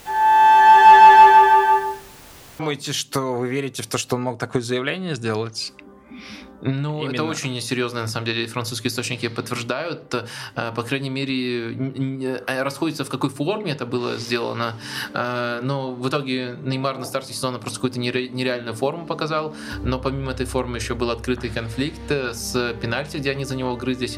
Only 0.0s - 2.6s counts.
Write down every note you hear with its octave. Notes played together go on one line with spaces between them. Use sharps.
G4 A5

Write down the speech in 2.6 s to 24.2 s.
думаете, что вы верите в то, что он мог такое заявление сделать? Ну, Именно. это очень серьезно, на самом деле, французские источники подтверждают. Э, по крайней мере, э, расходится, в какой форме это было сделано. Э, но в итоге Неймар на старте сезона просто какую-то нереальную форму показал. Но помимо этой формы еще был открытый конфликт с пенальти, где они за него грызлись,